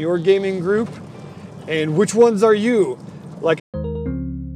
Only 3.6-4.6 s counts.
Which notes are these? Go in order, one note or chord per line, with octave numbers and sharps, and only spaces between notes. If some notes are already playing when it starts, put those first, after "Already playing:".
D#2 D#3 G#3 C5
A#4
A#4
C#2 C#3 F3 C4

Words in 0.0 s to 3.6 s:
your gaming group and which ones are you? Like